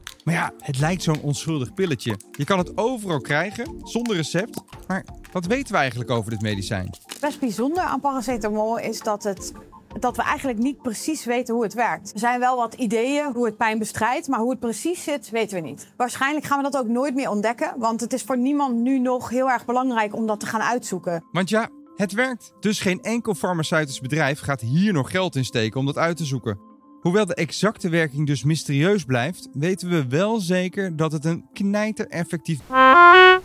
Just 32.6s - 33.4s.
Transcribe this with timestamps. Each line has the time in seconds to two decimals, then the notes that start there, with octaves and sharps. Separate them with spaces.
32.72 C4
32.93 F4
33.13 F#4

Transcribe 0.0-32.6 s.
Maar ja, het lijkt zo'n onschuldig pilletje. Je kan het overal krijgen, zonder recept. Maar wat weten we eigenlijk over dit medicijn? Best bijzonder aan paracetamol is dat, het, dat we eigenlijk niet precies weten hoe het werkt. Er zijn wel wat ideeën hoe het pijn bestrijdt, maar hoe het precies zit, weten we niet. Waarschijnlijk gaan we dat ook nooit meer ontdekken, want het is voor niemand nu nog heel erg belangrijk om dat te gaan uitzoeken. Want ja, het werkt. Dus geen enkel farmaceutisch bedrijf gaat hier nog geld in steken om dat uit te zoeken. Hoewel de exacte werking dus mysterieus blijft, weten we wel zeker dat het een knijter-effectief